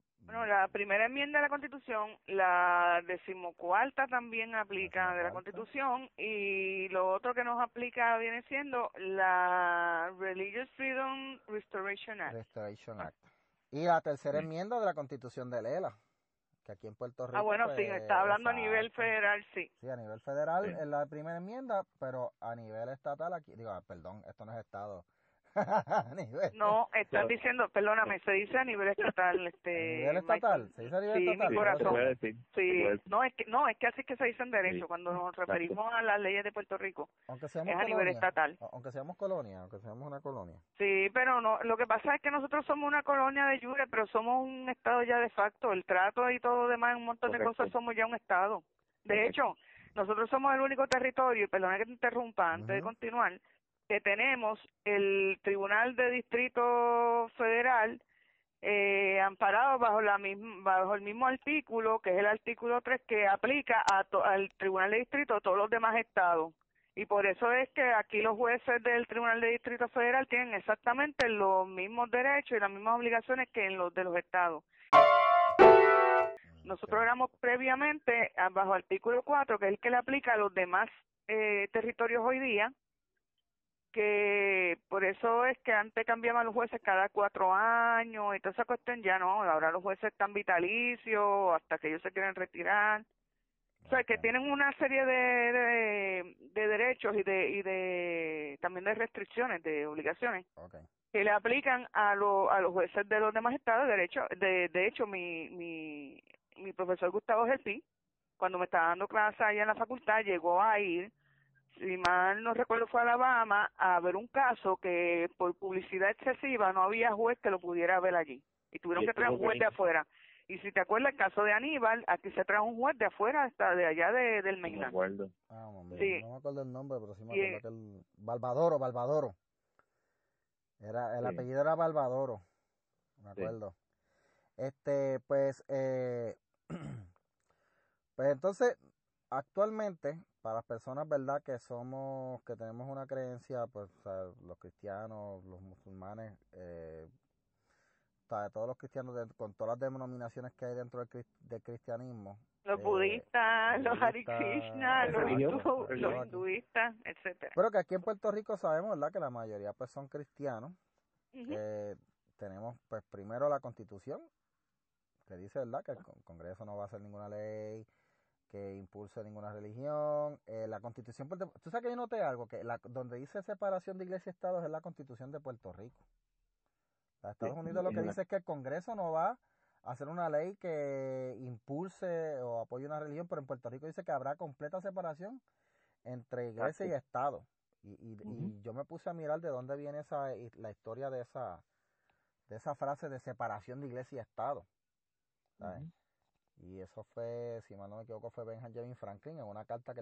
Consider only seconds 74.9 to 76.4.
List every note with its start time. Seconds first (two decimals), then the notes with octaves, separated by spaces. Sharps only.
74.93 D5 E5 F5 C6 C#6
75.59 F#4 G4 A4 B4 E5